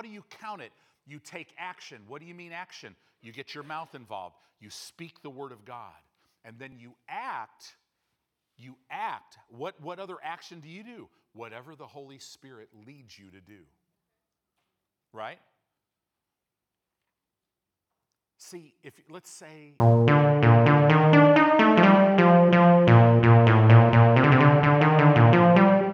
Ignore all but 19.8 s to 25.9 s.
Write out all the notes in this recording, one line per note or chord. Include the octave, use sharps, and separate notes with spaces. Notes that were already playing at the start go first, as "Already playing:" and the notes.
Already playing: A#2
D3
A#2
D3
D#3
D4
D#4
A3
F3
G3
F3
F3
A#2
A#2
A2
A#2
A#2
C3
D3
C3
D3
D3
D#3
D3
A#2
F3
G3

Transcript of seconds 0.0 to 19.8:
do you count it? You take action. What do you mean action? You get your mouth involved. You speak the word of God. And then you act. You act. What, what other action do you do? Whatever the Holy Spirit leads you to do. Right? See, if let's say